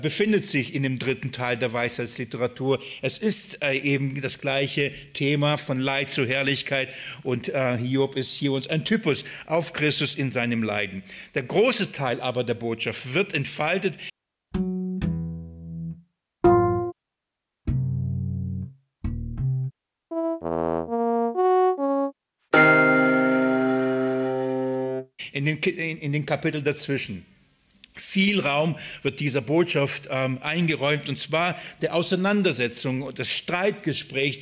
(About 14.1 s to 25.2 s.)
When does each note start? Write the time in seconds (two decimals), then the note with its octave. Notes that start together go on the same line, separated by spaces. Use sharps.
14.54 F#3
15.02 E2 E3
16.44 A1 F#2 F4
17.67 F#2 C3
19.04 D#1
19.37 C3
20.11 E4
20.42 E2
20.89 A#3
21.35 F#4
21.78 C#4
22.54 C3 D#3 C4 F6 C7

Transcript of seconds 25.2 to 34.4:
in den, in, in den Kapiteln dazwischen. Viel Raum wird dieser Botschaft ähm, eingeräumt, und zwar der Auseinandersetzung und das Streitgespräch